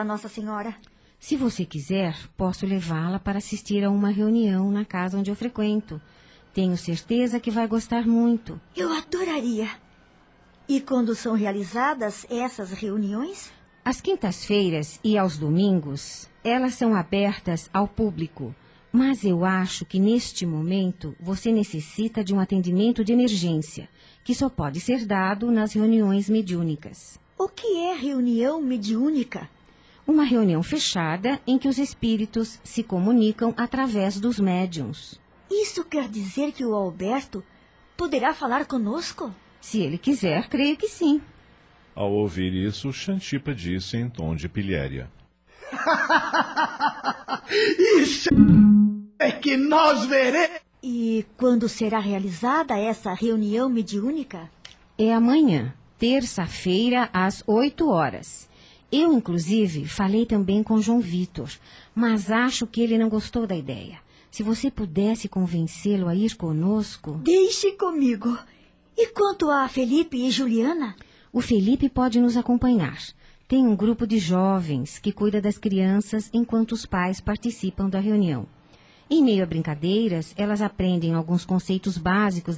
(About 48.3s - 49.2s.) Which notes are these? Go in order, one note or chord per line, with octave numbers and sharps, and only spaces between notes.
C#4
G#3
D4
F3
G#3